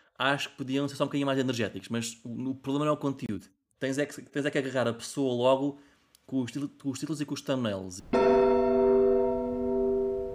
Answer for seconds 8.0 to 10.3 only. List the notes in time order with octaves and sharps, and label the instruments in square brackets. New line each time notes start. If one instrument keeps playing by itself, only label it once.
[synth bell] B3 G4 B4 E5 A#5